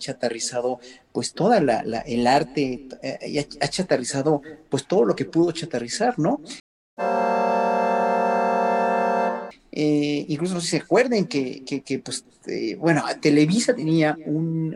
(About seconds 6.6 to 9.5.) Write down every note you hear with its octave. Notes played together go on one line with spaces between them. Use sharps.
F#3 G3 A#3 C5 A5